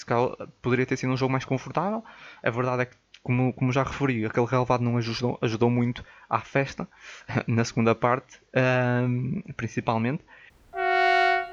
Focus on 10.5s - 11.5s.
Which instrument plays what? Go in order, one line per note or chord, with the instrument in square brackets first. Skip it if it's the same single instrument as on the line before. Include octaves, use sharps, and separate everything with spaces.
[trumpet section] F#4 F5